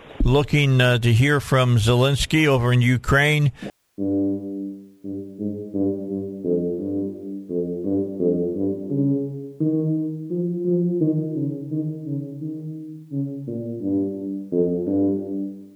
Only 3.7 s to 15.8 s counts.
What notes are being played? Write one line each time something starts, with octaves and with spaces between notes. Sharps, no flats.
G2
G2
G#2
G2
G2
F2
G2
F2
G2
F2
G2
C#3
D#3
F3
F3
D#3
C#3
D#3
C#3
D#3
C#3
A#2
G2
F2
G2